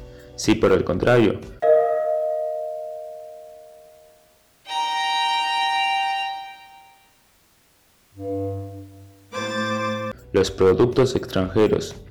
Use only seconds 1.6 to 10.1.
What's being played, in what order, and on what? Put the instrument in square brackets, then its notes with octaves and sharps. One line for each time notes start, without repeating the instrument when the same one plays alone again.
[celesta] A#4 D#5 F5
[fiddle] G5 A#5
[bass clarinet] G2
[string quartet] A2 C5 D6 A6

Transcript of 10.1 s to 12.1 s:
los productos extranjeros